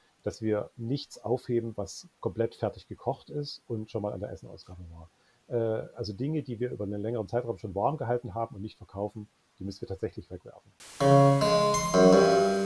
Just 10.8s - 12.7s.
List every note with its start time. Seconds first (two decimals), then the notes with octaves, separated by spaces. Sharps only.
11.01 C#3
11.41 G#3
11.74 C6
11.94 F#2
12.13 G2